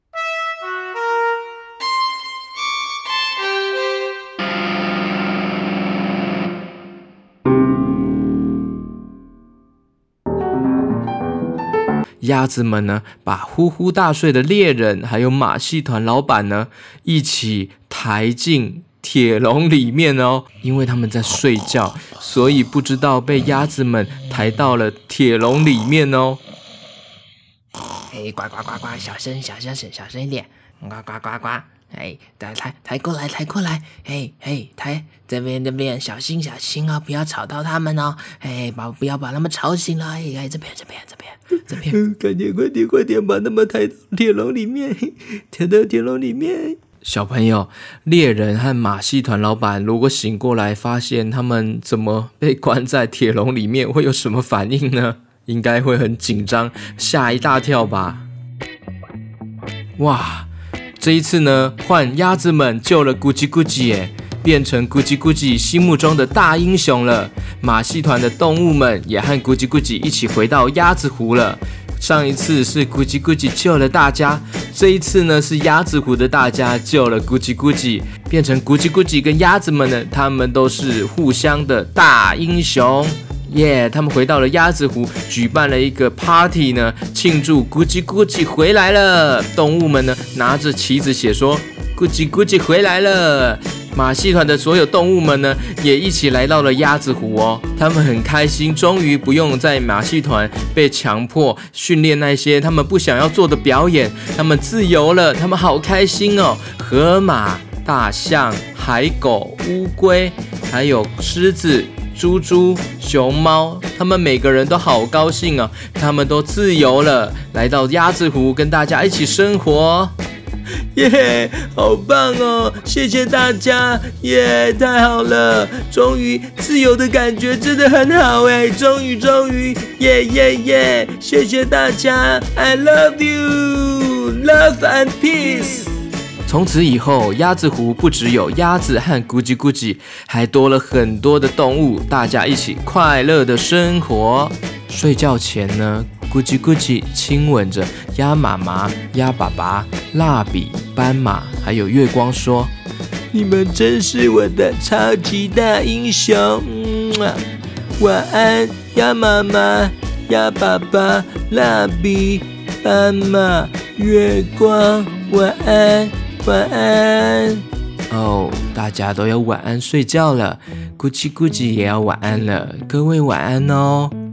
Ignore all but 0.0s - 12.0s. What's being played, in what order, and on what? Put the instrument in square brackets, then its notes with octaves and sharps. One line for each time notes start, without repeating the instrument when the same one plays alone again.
[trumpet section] E5
F#4
A#4
[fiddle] C6
C6
C#6 D6
A5 C6
G4 G5
G4 C5
[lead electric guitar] G2 F3
[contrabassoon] D#1 [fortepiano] C3
[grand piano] D#1
F#4
C3
F2
A#1
A#2
G5
E2
E3
A5
A4
D2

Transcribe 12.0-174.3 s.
鸭子们呢，把呼呼大睡的猎人还有马戏团老板呢，一起抬进铁笼里面哦。因为他们在睡觉，所以不知道被鸭子们抬到了铁笼里面哦。哎，呱呱呱呱，小声，小声，小小声一点，呱呱呱呱。哎，抬抬抬过来，抬过来，嘿嘿，抬这边这边，小心小心哦，不要吵到他们哦，哎，把不要把他们吵醒了，哎哎，这边这边这边这边， 快点快点快点，把他们抬到铁笼里面，抬到铁笼里面。小朋友，猎人和马戏团老板如果醒过来，发现他们怎么被关在铁笼里面，会有什么反应呢？应该会很紧张，吓一大跳吧。哇！这一次呢，换鸭子们救了咕叽咕叽，耶，变成咕叽咕叽心目中的大英雄了。马戏团的动物们也和咕叽咕叽一起回到鸭子湖了。上一次是咕叽咕叽救了大家，这一次呢是鸭子湖的大家救了咕叽咕叽，变成咕叽咕叽跟鸭子们呢，他们都是互相的大英雄。耶！他们回到了鸭子湖，举办了一个 party 呢，庆祝咕叽咕叽回来了。动物们呢，拿着旗子写说：“咕叽咕叽回来了。”马戏团的所有动物们呢，也一起来到了鸭子湖哦。他们很开心，终于不用在马戏团被强迫训练那些他们不想要做的表演，他们自由了，他们好开心哦。河马、大象、海狗、乌龟，还有狮子。猪猪、熊猫，他们每个人都好高兴啊！他们都自由了，来到鸭子湖跟大家一起生活，耶，好棒哦！谢谢大家，耶，太好了！终于自由的感觉真的很好哎！终于，终于，耶耶耶！谢谢大家，I love you，love and peace。从此以后，鸭子湖不只有鸭子和咕叽咕叽，还多了很多的动物，大家一起快乐的生活。睡觉前呢，咕叽咕叽亲吻着鸭妈妈、鸭爸爸、蜡笔、斑马，还有月光，说：“你们真是我的超级大英雄。”晚安，鸭妈妈、鸭爸爸、蜡笔、斑马、月光，晚安。晚安哦，大家都要晚安睡觉了。咕叽咕叽也要晚安了，各位晚安哦。